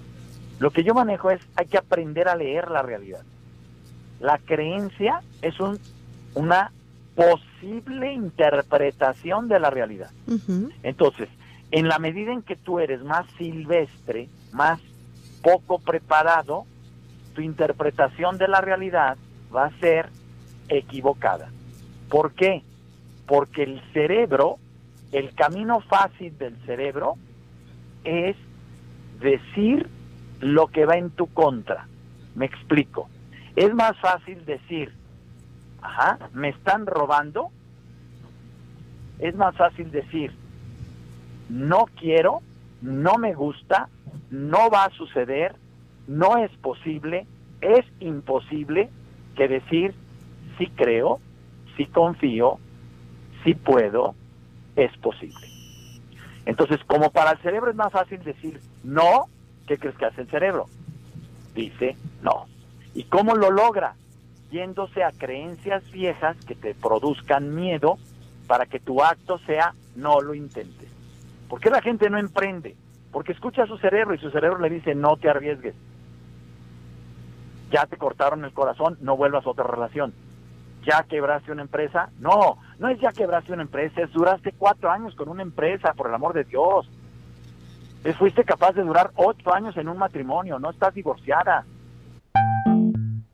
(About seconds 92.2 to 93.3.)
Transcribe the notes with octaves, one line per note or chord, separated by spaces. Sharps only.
A2 G5
F3 A3
A2